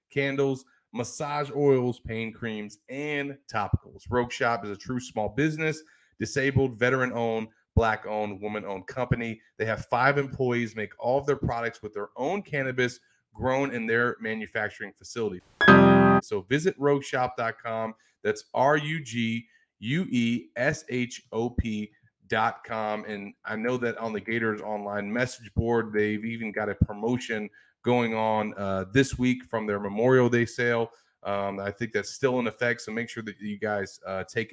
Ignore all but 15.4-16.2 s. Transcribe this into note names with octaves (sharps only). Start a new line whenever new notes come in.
G#6
F2 C3 G3 D#6 G6